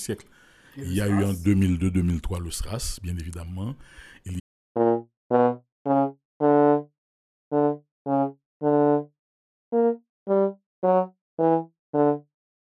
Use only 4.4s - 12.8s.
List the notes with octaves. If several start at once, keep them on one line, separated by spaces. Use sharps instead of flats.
A#2
B2
C#3
D3
D3
C#3
D3
A#3
G3
F#3
E3
D3